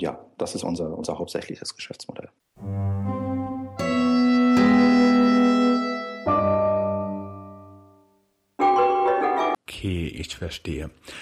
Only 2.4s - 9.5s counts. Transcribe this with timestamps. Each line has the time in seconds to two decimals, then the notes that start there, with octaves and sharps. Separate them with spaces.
2.59 G2
3.09 C4
3.79 B3 C#5 E5
4.57 G#3 G4
6.26 G2 D#5 D6
8.59 D4 F#4 G#4 C5 G5 D6
8.76 G4 B4 C6
9.05 F4 G4 B4 C#5 D#5
9.21 D#4 G#4 A4 F#5
9.37 F4 E5 G#5 D6